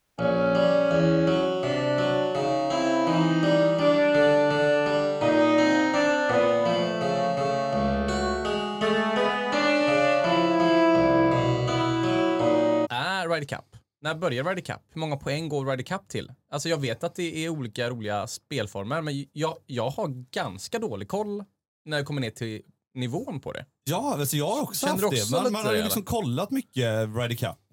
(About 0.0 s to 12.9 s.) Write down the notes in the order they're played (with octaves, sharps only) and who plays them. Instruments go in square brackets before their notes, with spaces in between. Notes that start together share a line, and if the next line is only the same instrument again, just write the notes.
[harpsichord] A#1 [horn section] C#4
[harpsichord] G3
E2
F#3
[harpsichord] C3 [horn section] D4
[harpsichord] F#3
[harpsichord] C#3 [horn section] D#4
[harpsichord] C4 [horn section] E4
[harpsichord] E3 [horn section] D#4
[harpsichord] G3
[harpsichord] G3 [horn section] D4
[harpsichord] D3
D3
G3
[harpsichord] A#2 [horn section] D#4
[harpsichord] C4
[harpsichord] C4 [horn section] D4
[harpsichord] A#2 [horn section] B3
[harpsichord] F3 [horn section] A3
[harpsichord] C#3
[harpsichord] C#3 [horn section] A3
[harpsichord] C#2
F#4
G#3
[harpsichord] G#3 [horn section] A3
[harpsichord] G#3 [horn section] B3
[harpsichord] C#4 [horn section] D4
[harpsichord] C#3
[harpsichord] F3 [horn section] E4
[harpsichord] F3
C2
B2
[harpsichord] B3 [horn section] E4
[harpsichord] F#3
[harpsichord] A#2 [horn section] D#4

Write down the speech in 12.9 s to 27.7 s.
är Ryder Cup? När börjar Ryder Cup? Hur många poäng går Ryder Cup till? Alltså jag vet att det är olika roliga spelformer men jag, jag har ganska dålig koll när det kommer ner till nivån på det. Ja, alltså jag har också Känner haft det. Man, man har ju liksom kollat mycket Ryder Cup.